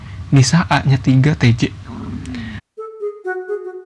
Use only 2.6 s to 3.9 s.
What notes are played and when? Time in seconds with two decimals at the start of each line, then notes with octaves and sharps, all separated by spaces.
2.77 A4
3.00 G#4
3.25 F#4
3.48 G#4
3.64 F#4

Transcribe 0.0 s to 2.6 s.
nisa a nya 3 tj